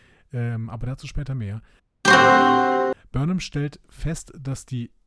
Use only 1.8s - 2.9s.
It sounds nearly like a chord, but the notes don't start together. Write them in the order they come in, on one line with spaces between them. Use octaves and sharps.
G4 C5 F#4 C4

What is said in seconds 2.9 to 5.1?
Burnham stellt fest, dass die